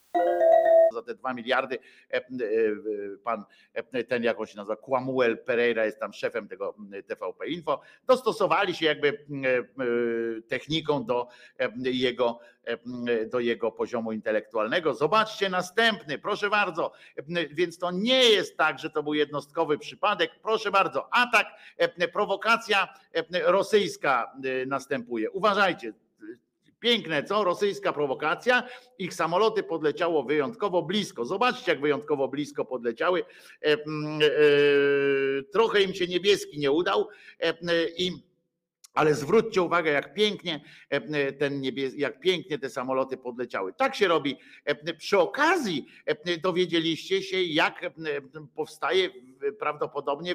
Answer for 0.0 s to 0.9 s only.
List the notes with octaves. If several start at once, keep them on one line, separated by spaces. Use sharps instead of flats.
F4 C5 F5
D5
E5
F5
E5